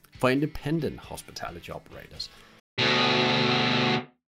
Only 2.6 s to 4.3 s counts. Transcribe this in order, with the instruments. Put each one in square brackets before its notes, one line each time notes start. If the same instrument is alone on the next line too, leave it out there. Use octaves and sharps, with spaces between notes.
[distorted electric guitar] D2 B2